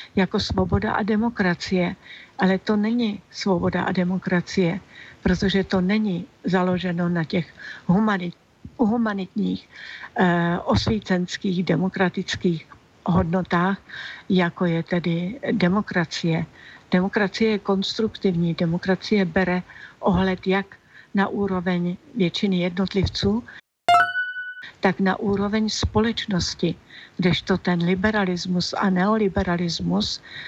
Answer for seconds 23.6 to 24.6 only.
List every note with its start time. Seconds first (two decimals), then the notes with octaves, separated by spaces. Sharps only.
23.88 F5
23.94 E6
24.00 F#6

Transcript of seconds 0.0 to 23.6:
jako svoboda a demokracie. Ale to není svoboda a demokracie, protože to není založeno na těch humanit, humanitních, eh, osvícenských, demokratických hodnotách, jako je tedy demokracie. Demokracie je konstruktivní, demokracie bere ohled jak na úroveň většiny jednotlivců,